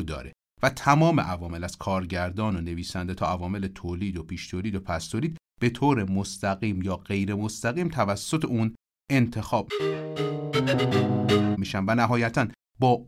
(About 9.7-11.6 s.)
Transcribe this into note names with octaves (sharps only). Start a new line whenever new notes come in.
G#4
D#3 G4
D3 G#4
C3 A4
C#5
B2
G#4
G#2 G4
G#2 G#4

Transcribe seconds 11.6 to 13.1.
میشن و نهایتا با